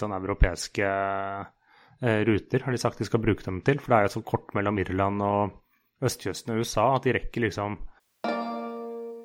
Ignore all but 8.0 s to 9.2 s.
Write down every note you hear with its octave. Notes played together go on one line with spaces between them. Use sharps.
A#3 D5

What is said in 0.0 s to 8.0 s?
sånn europeiske ruter, har de sagt de skal bruke dem til. For det er jo så kort mellom Irland og østkysten og USA at de rekker liksom